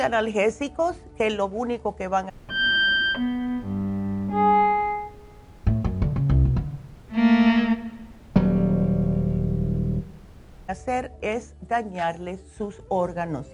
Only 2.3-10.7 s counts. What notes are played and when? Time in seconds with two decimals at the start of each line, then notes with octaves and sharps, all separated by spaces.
2.52 G6
3.17 B3
3.64 G2
4.30 G#4
5.67 A2
5.84 F#2
6.02 D3
6.16 C#3
6.30 C2
6.45 B2
6.56 D3
7.12 A3 A#3
8.36 D#1 F#3 G3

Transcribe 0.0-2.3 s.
analgésicos que lo único que van